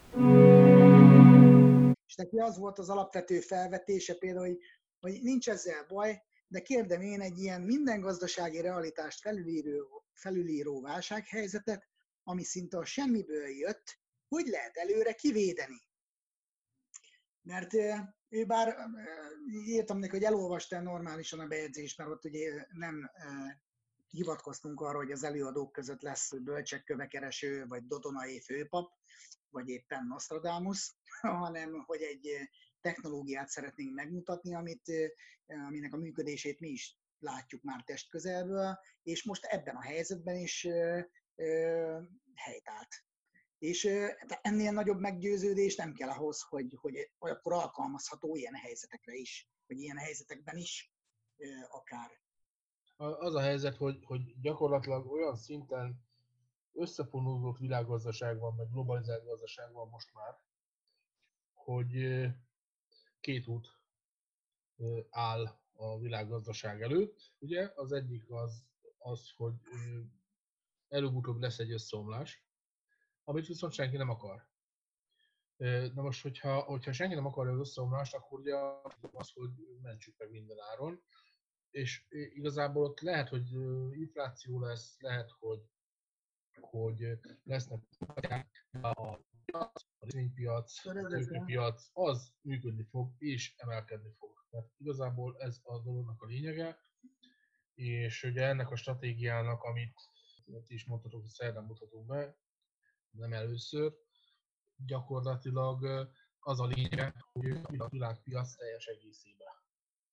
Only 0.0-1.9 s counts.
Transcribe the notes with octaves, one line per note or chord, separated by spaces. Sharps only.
C#3 F#3 B3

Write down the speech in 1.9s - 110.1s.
És neki az volt az alapvető felvetése például, hogy, hogy nincs ezzel baj, de kérdem én egy ilyen minden gazdasági realitást felülíró felülíró válsághelyzetet, ami szinte a semmiből jött, hogy lehet előre kivédeni. Mert ő bár írtam neki, hogy elolvasta normálisan a bejegyzést, mert ott ugye nem hivatkoztunk arra, hogy az előadók között lesz bölcsek vagy Dodonai főpap, vagy éppen Nostradamus, hanem hogy egy technológiát szeretnénk megmutatni, amit, aminek a működését mi is látjuk már testközelből, és most ebben a helyzetben is helytált. És ennél nagyobb meggyőződés nem kell ahhoz, hogy, hogy akkor alkalmazható ilyen helyzetekre is, vagy ilyen helyzetekben is akár. Az a helyzet, hogy, hogy gyakorlatilag olyan szinten összefonódott világgazdaság van, meg globalizált gazdaság van most már, hogy két út áll a világgazdaság előtt. Ugye az egyik az, az hogy előbb-utóbb lesz egy összeomlás, amit viszont senki nem akar. Na most, hogyha, hogyha senki nem akarja az összeomlást, akkor ugye az, hogy mentsük meg minden áron, és igazából ott lehet, hogy infláció lesz, lehet, hogy hogy lesznek a a részvénypiac, a tőkepiac, az működni fog és emelkedni fog. Tehát igazából ez a dolognak a lényege, és ugye ennek a stratégiának, amit ti is mondhatok, hogy szerdán mutatunk be, nem először, gyakorlatilag az a lényege, hogy a világpiac teljes egészében